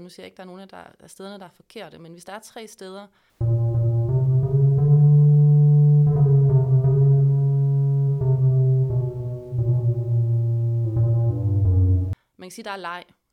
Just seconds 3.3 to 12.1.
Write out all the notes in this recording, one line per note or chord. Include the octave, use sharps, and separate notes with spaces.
A#2
A#2
C3
C#3
D3
D3
C#3
C3
C#3
C3
B2
A#2
B2
A#2
A2
A#2
G2
F#2